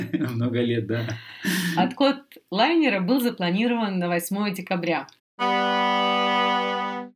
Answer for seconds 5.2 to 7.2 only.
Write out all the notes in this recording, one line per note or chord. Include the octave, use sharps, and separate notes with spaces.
G3 B3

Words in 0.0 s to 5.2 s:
Много лет, да. Отход лайнера был запланирован на 8 декабря.